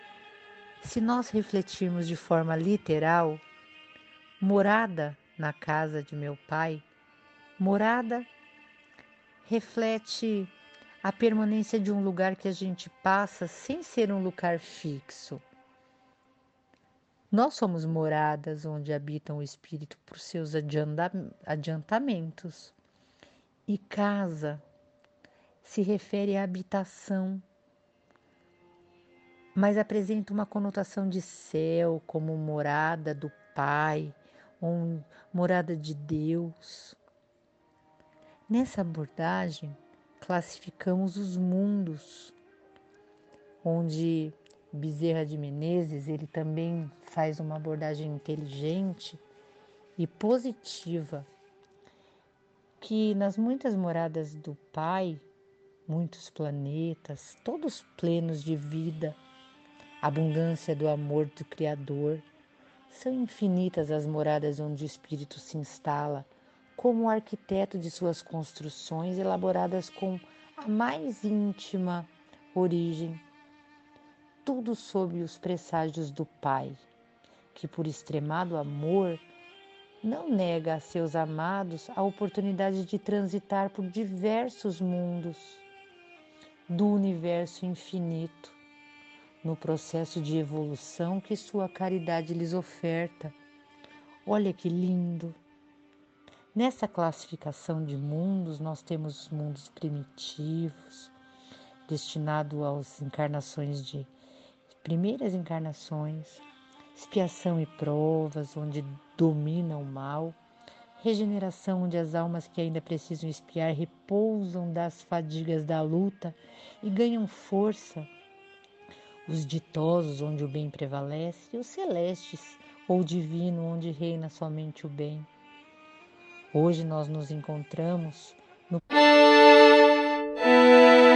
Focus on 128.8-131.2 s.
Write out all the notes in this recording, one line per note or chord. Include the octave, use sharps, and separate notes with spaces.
D4 A4 D5 A5
B3 E4 B4 E5 A5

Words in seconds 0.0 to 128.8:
Se nós refletirmos de forma literal, morada na casa de meu Pai, morada reflete a permanência de um lugar que a gente passa sem ser um lugar fixo. Nós somos moradas onde habitam o Espírito por seus adiantamentos. E casa se refere à habitação, mas apresenta uma conotação de céu como morada do Pai, ou morada de Deus. Nessa abordagem, classificamos os mundos, onde Bezerra de Menezes ele também faz uma abordagem inteligente e positiva, que nas muitas moradas do Pai muitos planetas, todos plenos de vida, abundância do amor do Criador. São infinitas as moradas onde o Espírito se instala, como o arquiteto de suas construções elaboradas com a mais íntima origem. Tudo sob os presságios do Pai, que por extremado amor não nega a seus amados a oportunidade de transitar por diversos mundos do universo infinito, no processo de evolução que sua caridade lhes oferta. Olha que lindo! Nessa classificação de mundos, nós temos os mundos primitivos, destinados às encarnações de primeiras encarnações, expiação e provas, onde domina o mal regeneração onde as almas que ainda precisam espiar repousam das fadigas da luta e ganham força, os ditosos onde o bem prevalece e os celestes ou divino onde reina somente o bem. Hoje nós nos encontramos no